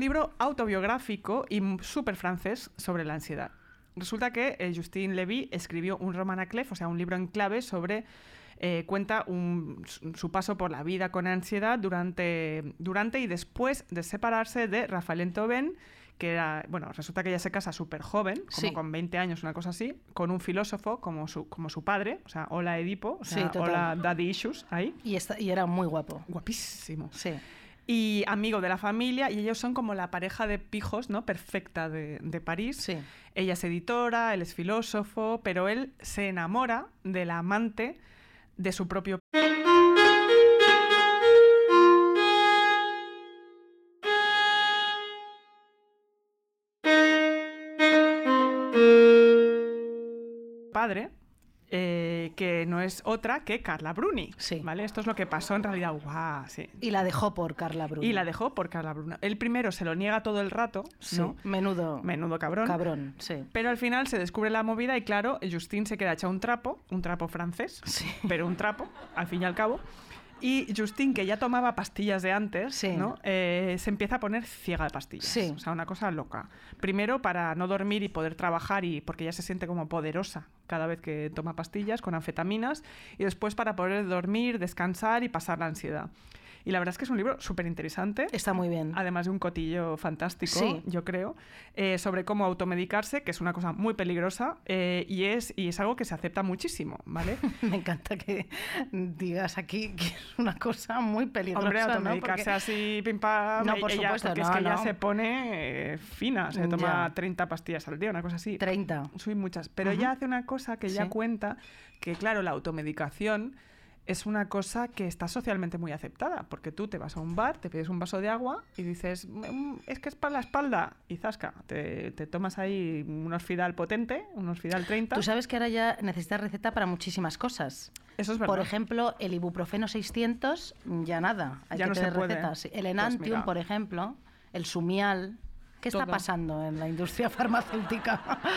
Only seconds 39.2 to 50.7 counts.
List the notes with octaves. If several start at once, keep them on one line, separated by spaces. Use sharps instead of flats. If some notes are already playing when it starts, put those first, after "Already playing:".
D#4
F4
G#4
A#4
G#4
G#4
A#4
F4
G#4
G#4
D#4
D#4
C4
A#3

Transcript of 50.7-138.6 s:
padre, eh, que no es otra que Carla Bruni. Sí. ¿vale? Esto es lo que pasó en realidad. ¡Guau! Sí. Y la dejó por Carla Bruni. Y la dejó por Carla Bruni. El primero se lo niega todo el rato, Sí, ¿no? menudo. Menudo cabrón. Cabrón, sí. Pero al final se descubre la movida y claro, Justin se queda hecha un trapo, un trapo francés, Sí. pero un trapo, al fin y al cabo. Y Justin, que ya tomaba pastillas de antes, Sí. ¿no? Eh, se empieza a poner ciega de pastillas. Sí. O sea, una cosa loca. Primero para no dormir y poder trabajar y porque ella se siente como poderosa cada vez que toma pastillas con anfetaminas. Y después para poder dormir, descansar y pasar la ansiedad. Y la verdad es que es un libro súper interesante. Está muy bien. Además de un cotillo fantástico, Sí. yo creo, eh, sobre cómo automedicarse, que es una cosa muy peligrosa eh, y, es, y es algo que se acepta muchísimo, ¿vale? Me encanta que digas aquí que es una cosa muy peligrosa. Hombre, ¿no? automedicarse Porque- así, pim pam, No, por ella- supuesto, porque es no, que no. se pone eh, fina, se toma Ya. 30 pastillas al día, una cosa así. 30. Soy muchas. Pero Ujú. ella hace una cosa que Sí. cuenta que, claro, la automedicación es una cosa que está socialmente muy aceptada, porque tú te vas a un bar, te pides un vaso de agua y dices, "Mm, es que es para la espalda, y zasca, te, te tomas ahí un Orfidal potente, un Orfidal 30. Tú sabes que ahora ya necesitas receta para muchísimas cosas. Eso es verdad. Por ejemplo, el ibuprofeno 600, ya nada. Hay Ya que no se tener puede. recetas. El Pues enantium, por ejemplo, el sumial. ¿Qué está Todo. pasando en la industria farmacéutica?